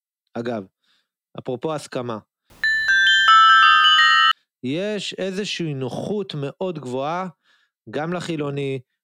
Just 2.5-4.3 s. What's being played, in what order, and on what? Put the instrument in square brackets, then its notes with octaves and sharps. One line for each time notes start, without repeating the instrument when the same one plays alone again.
[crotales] A6
G6
G7
E6
G6
D#6
F#7
A#6